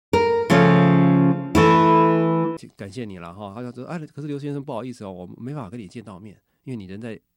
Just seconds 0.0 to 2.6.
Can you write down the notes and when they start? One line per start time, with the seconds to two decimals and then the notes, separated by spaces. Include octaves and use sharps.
0.13 A#4
0.50 C#3 F3 A3 C#4
1.55 E3 A3 E4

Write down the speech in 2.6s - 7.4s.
感谢你了哈。他就说，哎，可是刘先生不好意思哦，我没办法跟你见到面，因为你人在